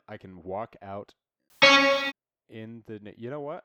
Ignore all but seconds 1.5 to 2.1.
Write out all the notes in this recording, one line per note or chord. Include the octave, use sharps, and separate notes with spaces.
C#4